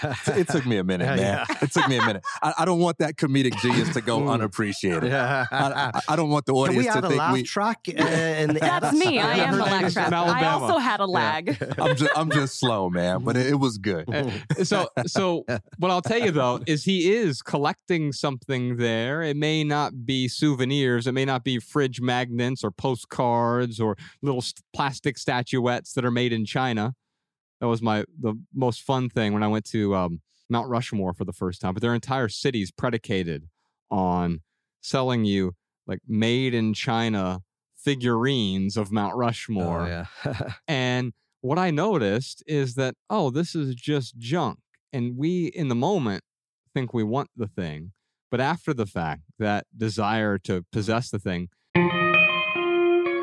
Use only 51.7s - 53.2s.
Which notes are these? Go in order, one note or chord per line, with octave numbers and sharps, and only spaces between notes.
F3
D#5
D#5
C6
F4
C#5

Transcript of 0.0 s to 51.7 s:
it took me a minute, man. Yeah. It took me a minute. I, I, don't want that comedic genius to go unappreciated. Yeah. I, I, don't want the audience to think we track. Uh, the That's me. I am the lag track. I also had a lag. Yeah. I'm just I'm just slow, man, but it, it was good. so so what I'll tell you though is he is collecting something there. It may not be souvenirs. It may not be fridge magnets or postcards or little st- plastic statuettes that are made in China that was my the most fun thing when I went to um, Mount Rushmore for the first time. But their entire city's predicated on selling you like made in China figurines of Mount Rushmore. Oh, yeah. and what I noticed is that oh, this is just junk, and we in the moment think we want the thing, but after the fact, that desire to possess the thing